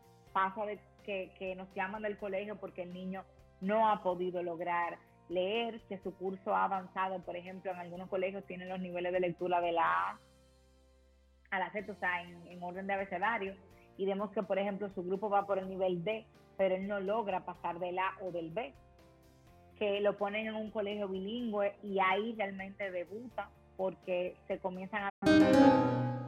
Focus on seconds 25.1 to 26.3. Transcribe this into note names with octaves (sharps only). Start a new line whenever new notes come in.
G3 D#4
C4 D4
C#4
B2